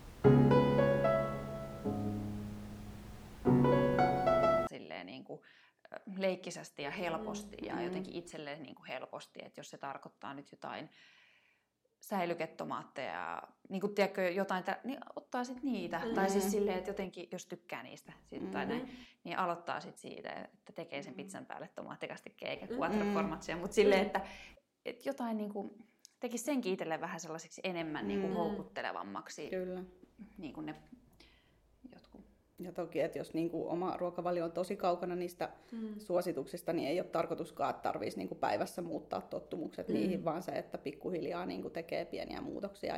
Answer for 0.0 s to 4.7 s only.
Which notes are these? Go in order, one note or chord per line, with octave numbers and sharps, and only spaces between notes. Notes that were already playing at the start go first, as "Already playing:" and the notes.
C#2 B2 G#3 B3 G#4
B4
C#5
E5
G#2 G#3 C#4
C#2 B2 F#3 B3
B4
C#5
F#5
E5
E5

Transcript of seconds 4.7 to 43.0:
silleen niin kuin leikkisesti ja helposti mm. ja jotenkin itselleen niin kuin helposti, että jos se tarkoittaa nyt jotain säilyketomaatteja, niin kuin tiedätkö, jotain, niin ottaa sitten niitä. Mm-hmm. Tai siis silleen, että jotenkin, jos tykkää niistä sit, mm-hmm. tai näin, niin aloittaa sitten siitä, että tekee sen pizzan päälle tomaattikastikkeja eikä quattro mm-hmm. Mutta silleen, että, että jotain niin kuin, tekisi senkin itselleen vähän sellaiseksi enemmän niin kuin mm-hmm. houkuttelevammaksi. Kyllä. Niin kuin ne ja toki, että jos niin kuin oma ruokavalio on tosi kaukana niistä mm. suosituksista, niin ei ole tarkoituskaan, että tarvitsisi niin kuin päivässä muuttaa tottumukset mm. niihin, vaan se, että pikkuhiljaa niin kuin tekee pieniä muutoksia.